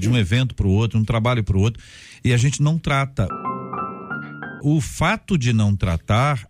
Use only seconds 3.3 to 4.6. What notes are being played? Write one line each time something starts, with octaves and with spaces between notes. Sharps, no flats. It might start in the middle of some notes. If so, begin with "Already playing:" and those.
Already playing: C3 G3 D6 E6
C3 G3 C6
D6
E6
D3 A3 F6
G6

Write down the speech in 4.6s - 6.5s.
O fato de não tratar